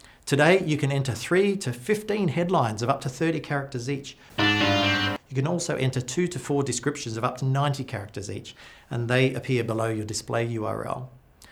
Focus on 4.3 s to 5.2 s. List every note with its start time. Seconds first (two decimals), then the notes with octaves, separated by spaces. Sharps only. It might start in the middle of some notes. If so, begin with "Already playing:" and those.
4.39 G#2 D4
4.61 G2 F4
4.83 C4